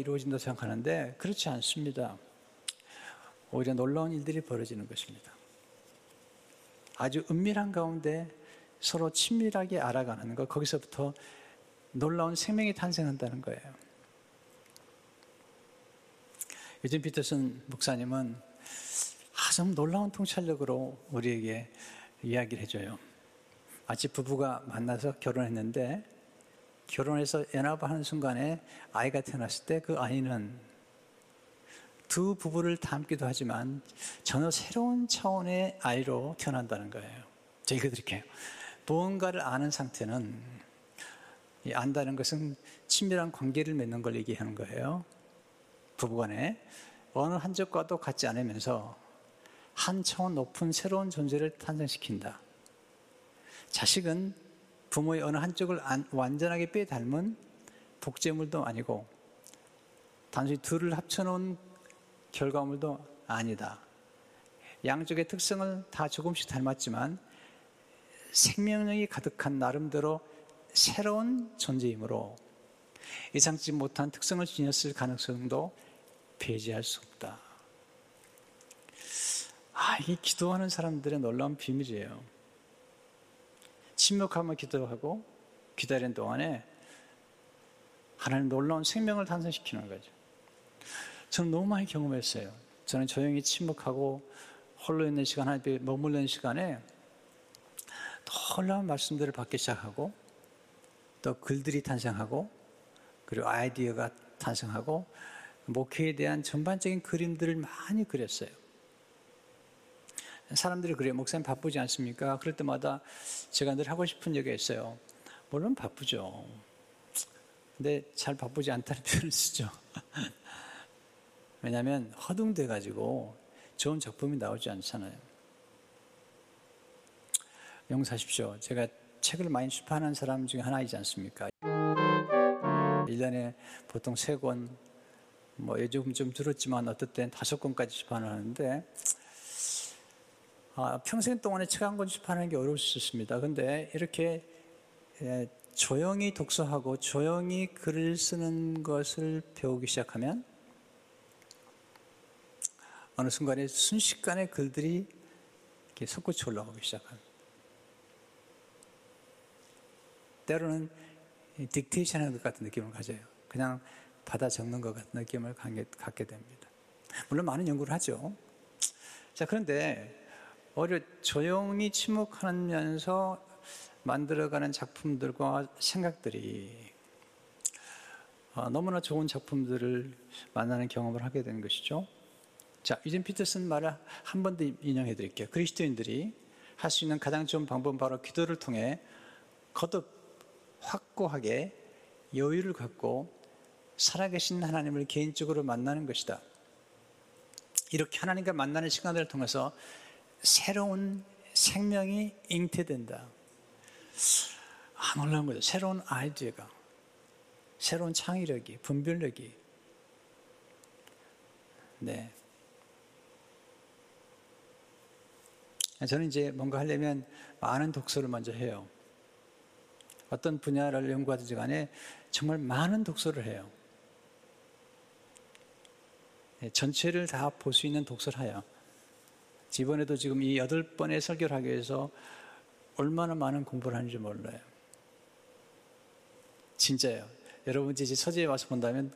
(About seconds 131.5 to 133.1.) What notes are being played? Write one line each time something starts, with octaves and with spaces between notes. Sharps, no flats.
D#3 G#4
D#3 F#3 A4 B4 C5
B3 G4 C#5 D5
D3 F#3 A3 A#3 F4 C#5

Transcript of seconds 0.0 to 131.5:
이루어진다고 생각하는데 그렇지 않습니다. 오히려 놀라운 일들이 벌어지는 것입니다. 아주 은밀한 가운데 서로 친밀하게 알아가는 것, 거기서부터 놀라운 생명이 탄생한다는 거예요. 요즘 피터슨 목사님은 아주 놀라운 통찰력으로 우리에게 이야기를 해줘요. 마치 부부가 만나서 결혼했는데 결혼해서 연합하는 순간에 아이가 태어났을 때그 아이는 두 부부를 닮기도 하지만 전혀 새로운 차원의 아이로 태어난다는 거예요. 저희가 그렇게 무언가를 아는 상태는 안다는 것은 친밀한 관계를 맺는 걸 얘기하는 거예요. 부부간에 어느 한적과도 같지 않으면서 한 차원 높은 새로운 존재를 탄생시킨다. 자식은 부모의 어느 한쪽을 완전하게 빼 닮은 복제물도 아니고 단순히 둘을 합쳐놓은 결과물도 아니다. 양쪽의 특성을 다 조금씩 닮았지만 생명력이 가득한 나름대로 새로운 존재이므로 예상치 못한 특성을 지녔을 가능성도 배제할 수 없다. 아, 이게 기도하는 사람들의 놀라운 비밀이에요. 침묵하면 기도하고 기다리는 동안에 하나님 놀라운 생명을 탄생시키는 거죠. 저는 너무 많이 경험했어요. 저는 조용히 침묵하고 홀로 있는 시간, 하나님 머물는 시간에 놀라운 말씀들을 받기 시작하고 또 글들이 탄생하고 그리고 아이디어가 탄생하고 목회에 대한 전반적인 그림들을 많이 그렸어요. 사람들이 그래요. 목사님 바쁘지 않습니까? 그럴 때마다 제가 늘 하고 싶은 얘기가 있어요. 물론 바쁘죠. 근데 잘 바쁘지 않다는 표현을 쓰죠. 왜냐하면 허둥대가지고 좋은 작품이 나오지 않잖아요. 용서하십시오. 제가 책을 많이 출판하는 사람 중에 하나이지 않습니까?